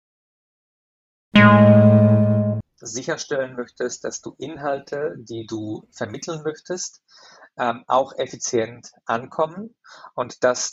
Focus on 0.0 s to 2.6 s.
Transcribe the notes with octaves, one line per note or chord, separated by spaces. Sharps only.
A2 G#3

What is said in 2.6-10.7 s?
sicherstellen möchtest, dass du Inhalte, die du vermitteln möchtest, ähm, auch effizient ankommen und dass